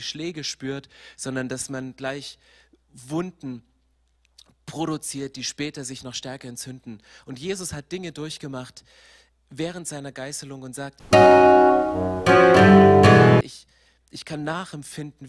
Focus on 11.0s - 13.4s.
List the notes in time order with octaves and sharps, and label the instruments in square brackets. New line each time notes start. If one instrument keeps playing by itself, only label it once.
[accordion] C#4 F#4 [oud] D#4
[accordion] F#2
[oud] F3 C#4 [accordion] F#4
[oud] G2 G3 E4 [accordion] D3
[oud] B2 E3 G#3